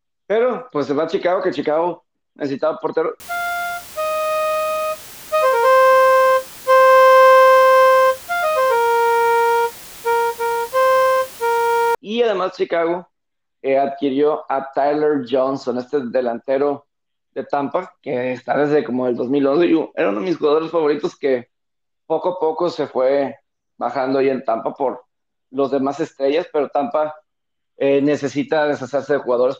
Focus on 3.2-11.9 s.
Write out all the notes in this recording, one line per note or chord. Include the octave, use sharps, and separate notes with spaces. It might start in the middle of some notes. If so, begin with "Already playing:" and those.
F5
D#5
D#5
C5
A#4
C5
C5
F5
D#5
C5
A#4
A#4
A#4
C5
A#4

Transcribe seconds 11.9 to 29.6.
y además Chicago eh, adquirió a Tyler Johnson, este delantero de Tampa, que está desde como el 2011 y era uno de mis jugadores favoritos que poco a poco se fue bajando ahí en Tampa por los demás estrellas, pero Tampa eh, necesita deshacerse de jugadores